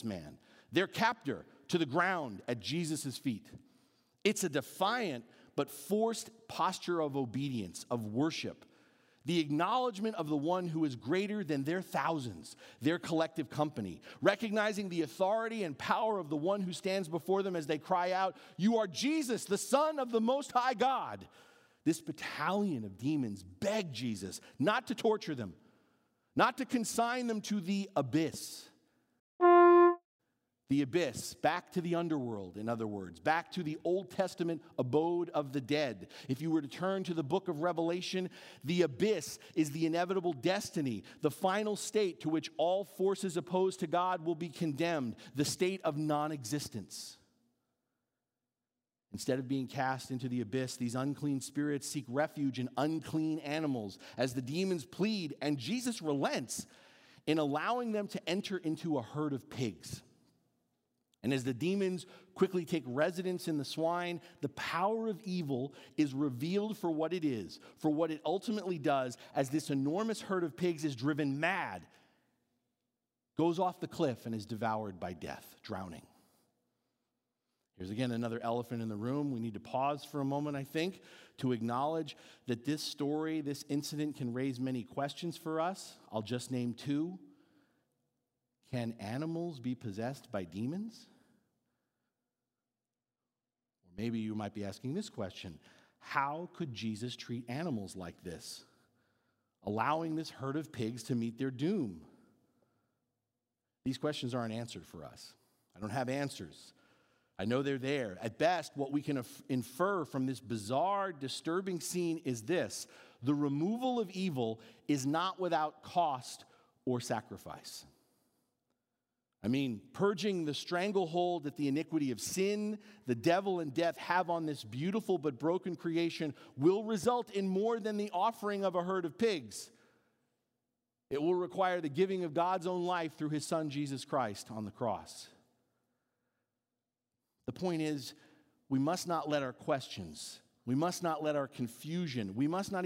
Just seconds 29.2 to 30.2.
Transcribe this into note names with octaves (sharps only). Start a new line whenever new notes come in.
F4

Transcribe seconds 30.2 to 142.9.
the abyss, back to the underworld, in other words, back to the Old Testament abode of the dead. If you were to turn to the book of Revelation, the abyss is the inevitable destiny, the final state to which all forces opposed to God will be condemned, the state of non existence. Instead of being cast into the abyss, these unclean spirits seek refuge in unclean animals as the demons plead, and Jesus relents in allowing them to enter into a herd of pigs. And as the demons quickly take residence in the swine, the power of evil is revealed for what it is, for what it ultimately does, as this enormous herd of pigs is driven mad, goes off the cliff, and is devoured by death, drowning. Here's again another elephant in the room. We need to pause for a moment, I think, to acknowledge that this story, this incident, can raise many questions for us. I'll just name two. Can animals be possessed by demons? Or maybe you might be asking this question How could Jesus treat animals like this, allowing this herd of pigs to meet their doom? These questions aren't answered for us. I don't have answers. I know they're there. At best, what we can infer from this bizarre, disturbing scene is this the removal of evil is not without cost or sacrifice. I mean, purging the stranglehold that the iniquity of sin, the devil, and death have on this beautiful but broken creation will result in more than the offering of a herd of pigs. It will require the giving of God's own life through his son Jesus Christ on the cross. The point is, we must not let our questions, we must not let our confusion, we must not